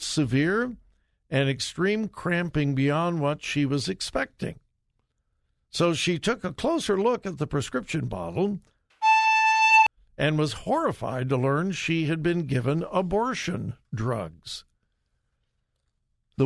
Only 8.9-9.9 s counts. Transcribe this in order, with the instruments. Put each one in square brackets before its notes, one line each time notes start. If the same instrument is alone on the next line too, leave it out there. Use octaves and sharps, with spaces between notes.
[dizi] A5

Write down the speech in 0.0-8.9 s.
severe and extreme cramping beyond what she was expecting. So she took a closer look at the prescription bottle